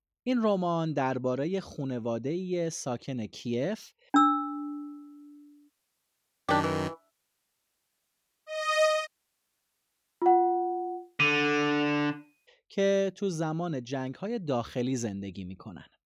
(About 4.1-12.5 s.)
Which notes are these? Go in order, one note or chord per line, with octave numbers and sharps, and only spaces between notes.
D4 E6
F#2 D#3 D4 G4
E3
D#5
F4 F#5
D3 D#7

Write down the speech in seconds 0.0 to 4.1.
این رمان درباره خونواده ساکن کیف